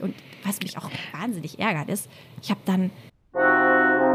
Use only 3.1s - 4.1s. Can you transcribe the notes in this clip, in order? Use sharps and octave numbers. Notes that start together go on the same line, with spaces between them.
C3 F3 C4 D#4 F#4
C3 F3 C4 D#4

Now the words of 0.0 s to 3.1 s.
Und was mich auch wahnsinnig ärgert ist, ich habe dann,